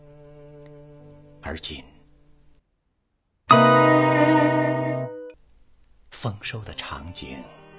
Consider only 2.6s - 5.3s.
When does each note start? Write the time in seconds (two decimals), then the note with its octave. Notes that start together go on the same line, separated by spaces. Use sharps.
3.51 C3 A#3 D#4 B4 B5 D#6